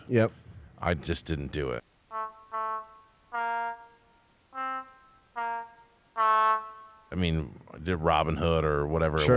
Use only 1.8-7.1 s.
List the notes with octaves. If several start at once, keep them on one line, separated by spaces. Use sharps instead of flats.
A3
A3
A#3
C4
A#3
A3